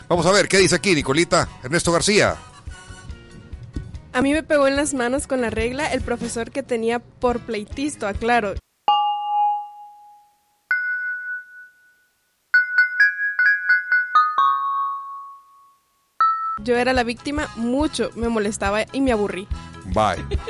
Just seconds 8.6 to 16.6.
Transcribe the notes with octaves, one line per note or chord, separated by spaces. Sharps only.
G#5
F#6
F#6
F#6
G#6
F#6
G#6
F#6
F#6
D#6
C#6
E6